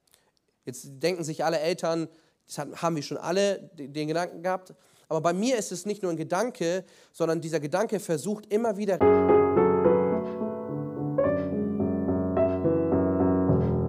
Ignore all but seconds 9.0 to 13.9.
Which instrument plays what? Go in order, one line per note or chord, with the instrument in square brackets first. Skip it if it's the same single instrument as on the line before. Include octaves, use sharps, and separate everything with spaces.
[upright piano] F#2 G#4
F#3 G#4
F#3 A4
F#3 B4
A3
A3
D3
D3
C#5
F#2 D5
G#3
F#2
F#2
F#2 E5
E3
F#2
F#2
E1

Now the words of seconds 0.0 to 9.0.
Jetzt denken sich alle Eltern, das haben wir schon alle den Gedanken gehabt. Aber bei mir ist es nicht nur ein Gedanke, sondern dieser Gedanke versucht immer wieder